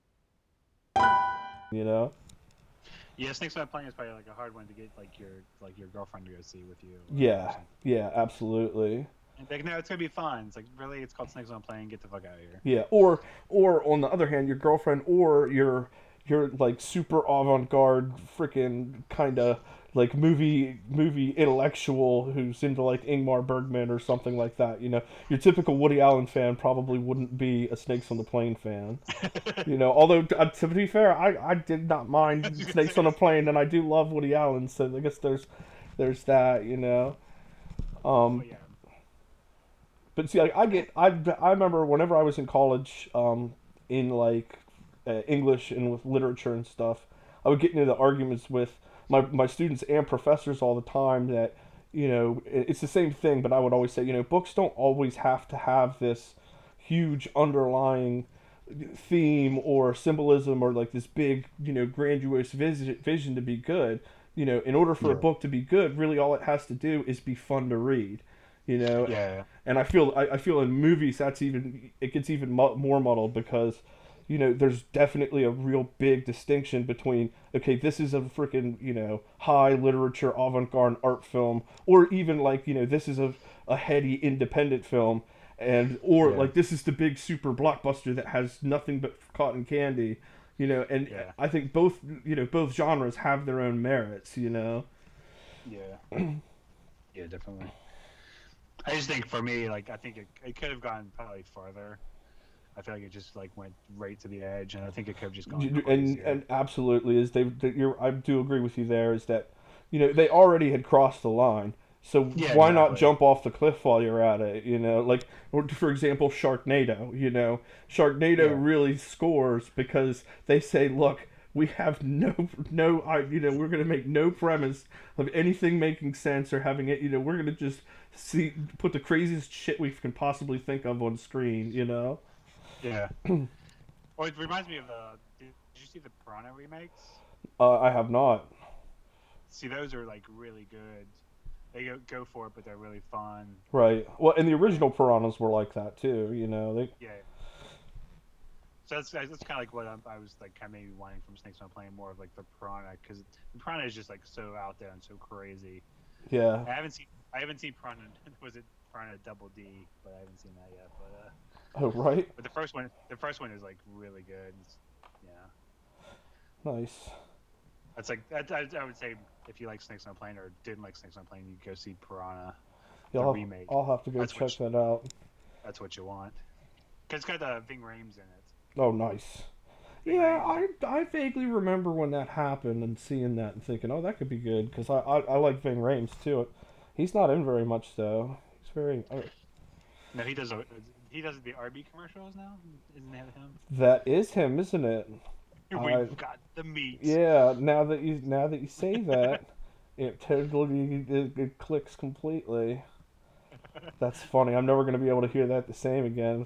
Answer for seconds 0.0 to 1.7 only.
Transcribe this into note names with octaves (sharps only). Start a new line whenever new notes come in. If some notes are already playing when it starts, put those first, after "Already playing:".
G5 B5 F#6